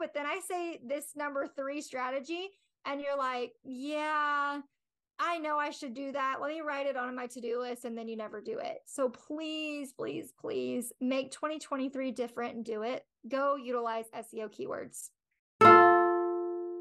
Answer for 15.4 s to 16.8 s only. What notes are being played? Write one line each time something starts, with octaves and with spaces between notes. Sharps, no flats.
F4 A4